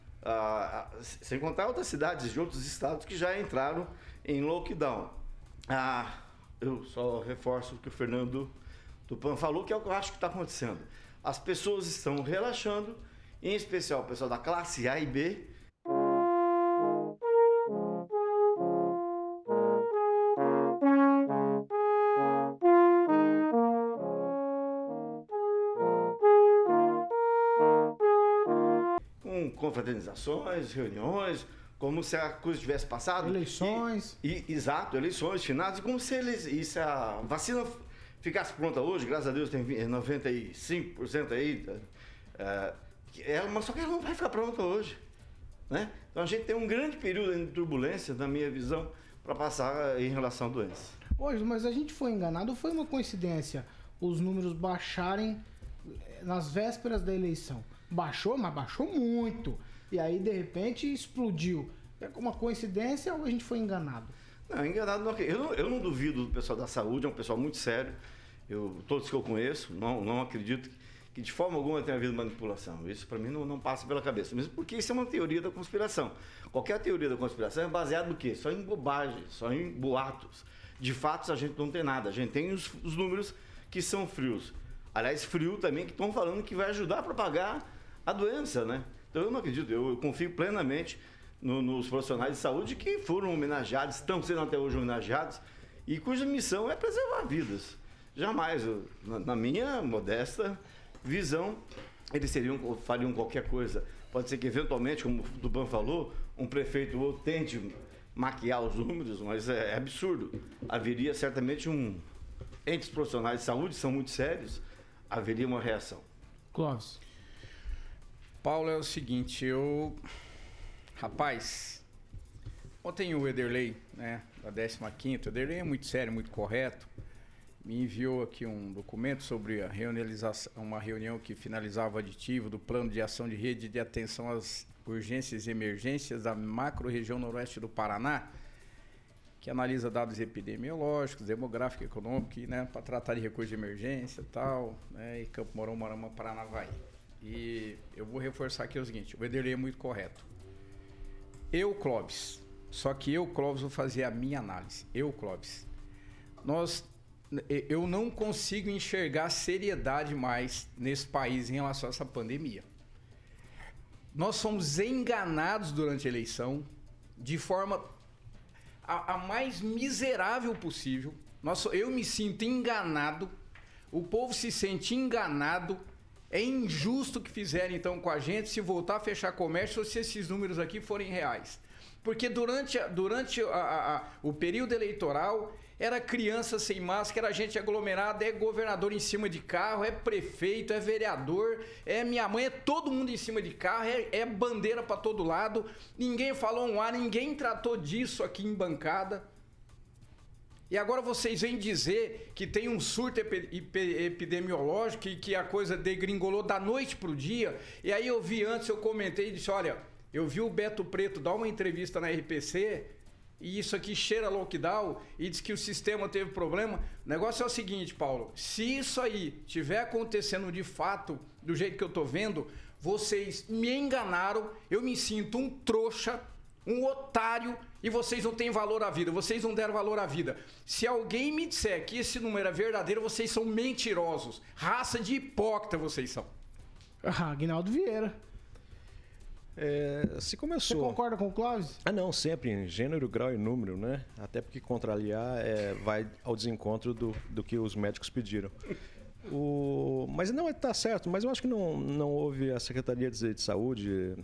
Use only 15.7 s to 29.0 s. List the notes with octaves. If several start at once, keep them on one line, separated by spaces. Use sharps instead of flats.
C#3 G#3 F4
D#3 G#3
A#4
C#3 F3 G#3
G#4
C#3 F3 G#3 F4
A#2 G#3 A#4
G#4
C#3 A#3 F4
C#4
C#3 G#3
G#4
C#3 A#3
F4
D#3 G#3 D#4
A#3
C#3 F3 G#3 C#4
D#3 A#3
G#4
A#2 F3 G#3 A#4
G#4
D#3 A#3 F4
A#4
D#3 A#3
G#4
D#3 A#3 F4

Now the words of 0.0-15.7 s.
Ah, ah, sem contar outras cidades de outros estados que já entraram em lockdown. Ah, eu só reforço o que o Fernando Tupan falou, que é o que eu acho que está acontecendo. As pessoas estão relaxando, em especial o pessoal da classe A e B,